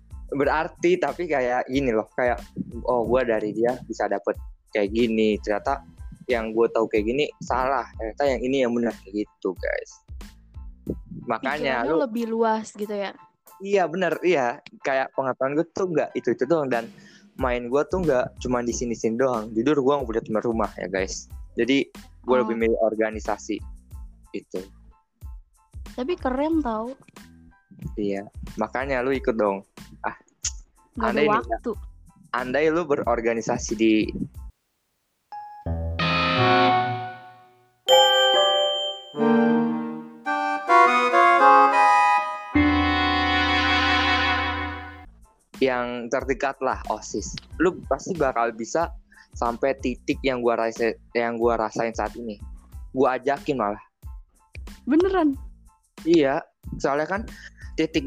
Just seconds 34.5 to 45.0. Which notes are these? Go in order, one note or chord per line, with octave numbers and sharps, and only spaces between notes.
G#5
E2
E3 C4 D#5
A#2 F#4
G4 C5 F5 G#5 G7
F#4 D5 D6
D3 A#3 D4 G5
D#3
D4 G5
F4 F#4 B4 F5
B3 F#5 D#6
F4 C#5 F5
C#4 G#4 C5
D#5 G#5 B5
E2 B3 C4 D4 F#4 C7